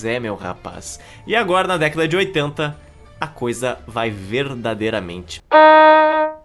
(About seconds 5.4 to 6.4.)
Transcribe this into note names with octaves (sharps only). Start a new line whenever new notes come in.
D#4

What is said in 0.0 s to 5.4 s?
é, meu rapaz. E agora, na década de 80, a coisa vai verdadeiramente